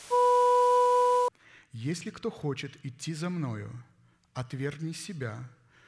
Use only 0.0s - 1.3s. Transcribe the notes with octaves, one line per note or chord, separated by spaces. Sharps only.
B4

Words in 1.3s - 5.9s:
«Если кто хочет идти за Мною, отвергни себя